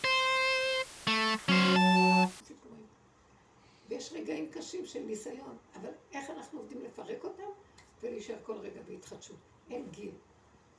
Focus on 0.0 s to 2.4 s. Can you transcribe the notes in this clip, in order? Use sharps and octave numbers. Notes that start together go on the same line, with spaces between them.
C5
A3
F#3 C#4 C5
A5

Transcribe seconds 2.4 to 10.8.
סיפורים. ויש רגעים קשים של ניסיון, אבל איך אנחנו עובדים לפרק אותם ולהישאר כל רגע בהתחדשות? אין גיל,